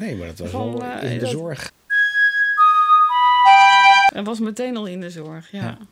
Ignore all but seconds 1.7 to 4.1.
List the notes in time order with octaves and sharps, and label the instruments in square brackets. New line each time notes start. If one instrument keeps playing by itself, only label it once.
[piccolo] G#6
D#6
B5
[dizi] G5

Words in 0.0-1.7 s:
Nee, maar het was al in de dat, zorg.